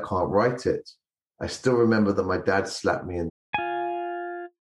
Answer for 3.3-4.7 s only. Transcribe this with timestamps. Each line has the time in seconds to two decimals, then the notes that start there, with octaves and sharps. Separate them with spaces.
3.54 F4 G#5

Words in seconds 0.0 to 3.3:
can't write it. I still remember that my dad slapped me in